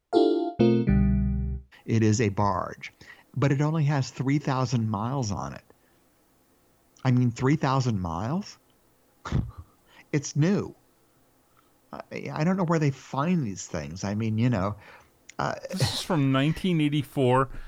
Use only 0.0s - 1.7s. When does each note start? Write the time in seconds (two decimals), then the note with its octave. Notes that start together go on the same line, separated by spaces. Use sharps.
0.13 D4 E4 F4 G4 A4 F5
0.59 B2 A3 C4 F4 A#4
0.87 C2 B2 D3 G3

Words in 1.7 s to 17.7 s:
It is a barge, but it only has 3,000 miles on it. I mean, 3,000 miles? it's new. I, don't know where they find these things. I mean, you know. Uh, this is from 1984.